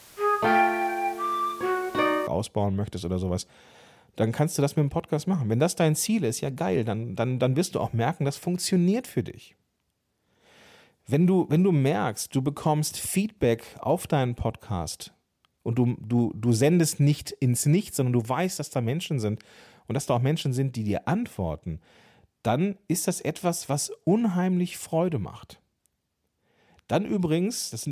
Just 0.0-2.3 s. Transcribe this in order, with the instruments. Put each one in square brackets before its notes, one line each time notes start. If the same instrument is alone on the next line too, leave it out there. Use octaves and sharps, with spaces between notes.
[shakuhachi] G#4
[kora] A3 F4 [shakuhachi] G5
[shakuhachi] D6
[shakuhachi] F#4 [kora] C#5
[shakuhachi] D#4 [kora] F#4 D5